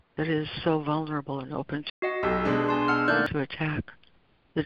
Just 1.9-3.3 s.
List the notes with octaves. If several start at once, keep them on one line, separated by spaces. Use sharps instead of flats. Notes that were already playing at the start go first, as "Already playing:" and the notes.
F#4 D#5 F#5
B1 G4 A4 E6
B2 G#3 D4
G#5 A5 C6
F#5 E6 F6
D#3 A3 A#3 D5 F#6 G6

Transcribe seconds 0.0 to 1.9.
that is so vulnerable and open